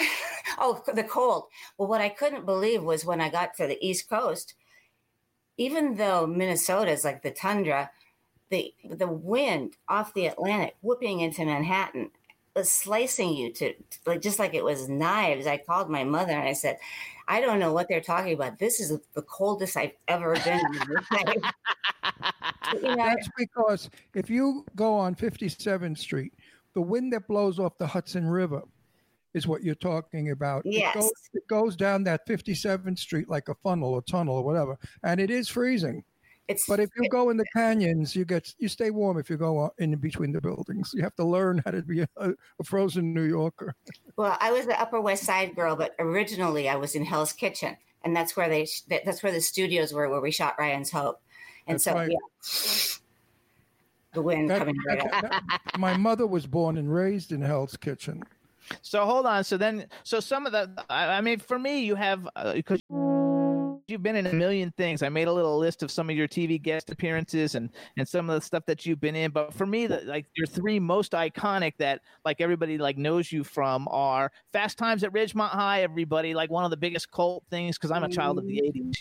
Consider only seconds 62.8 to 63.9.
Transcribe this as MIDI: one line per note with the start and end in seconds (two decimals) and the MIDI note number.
62.92 63.72 52
62.92 63.72 61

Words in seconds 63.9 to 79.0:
you've been in a million things. I made a little list of some of your TV guest appearances and and some of the stuff that you've been in. But for me, the, like your three most iconic that like everybody like knows you from are Fast Times at Ridgemont High. Everybody like one of the biggest cult things because I'm a child of the '80s,